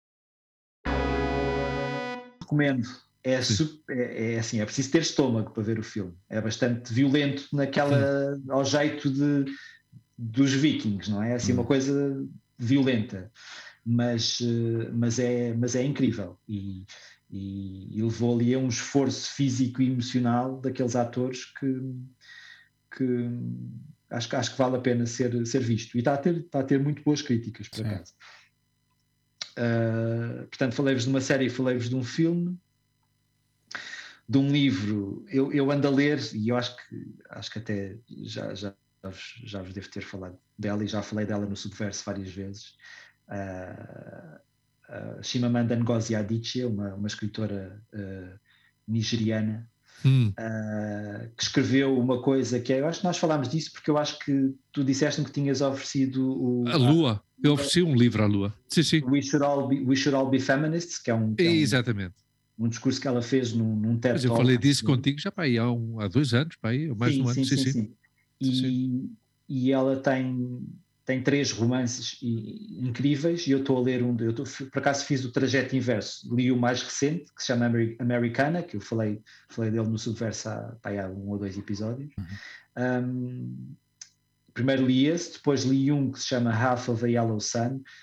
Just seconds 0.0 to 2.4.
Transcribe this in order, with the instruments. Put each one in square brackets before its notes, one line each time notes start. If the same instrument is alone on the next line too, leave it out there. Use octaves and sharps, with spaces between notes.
[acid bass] C2 [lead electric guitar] C#3 [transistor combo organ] B3 [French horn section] E4 G4 G#4